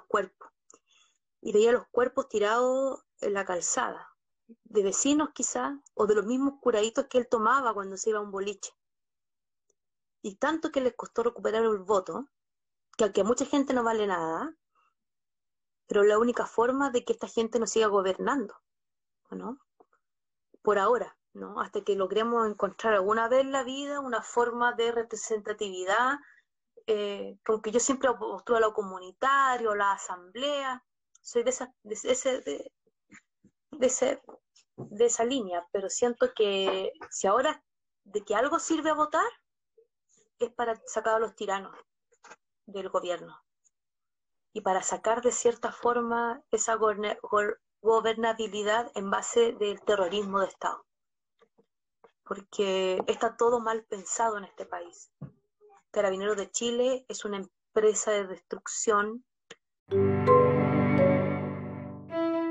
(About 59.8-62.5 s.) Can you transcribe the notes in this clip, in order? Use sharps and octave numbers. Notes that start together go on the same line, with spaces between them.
G2 B2 D3 G4
G#4 B4 C6
C#5
E4